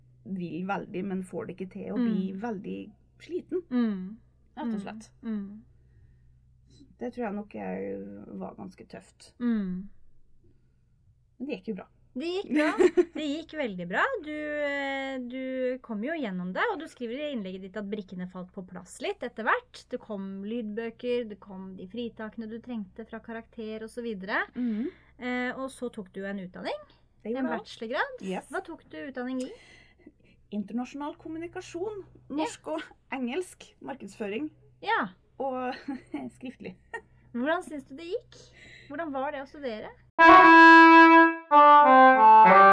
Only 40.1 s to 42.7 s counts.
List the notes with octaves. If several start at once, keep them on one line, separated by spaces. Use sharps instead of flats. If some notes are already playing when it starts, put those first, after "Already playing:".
E4
F#4
E4
D4
C4
A3
F#3
G3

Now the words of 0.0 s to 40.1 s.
vil veldig, men får det ikke til, og blir veldig sliten, Mm. rett og slett. Mm. Det tror jeg nok jeg var ganske tøft. Mm. Men det gikk jo bra. Det gikk bra. Det gikk veldig bra. Du, eh, du kom jo gjennom det, og du skriver i innlegget ditt at brikkene falt på plass litt etter hvert. Det kom lydbøker, det kom de fritakene du trengte fra karakter osv. Mm. Eh, og så tok du en utdanning, en bachelorgrad. Yes. Hva tok du utdanning i? Internasjonal kommunikasjon. Norsk og engelsk. Markedsføring. Ja. Og skriftlig. Hvordan syns du det gikk? Hvordan var det å studere?